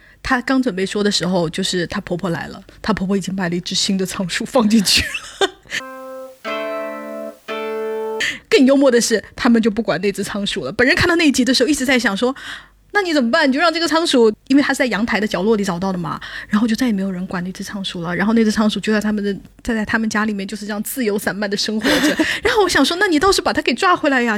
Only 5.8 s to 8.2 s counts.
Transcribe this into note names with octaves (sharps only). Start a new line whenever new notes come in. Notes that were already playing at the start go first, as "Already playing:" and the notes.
Already playing: C4 C5
A3 D4 C5 E5
A3 D4 A4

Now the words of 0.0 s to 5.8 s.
她刚准备说的时候，就是她婆婆来了，她婆婆已经买了一只新的仓鼠放进去了。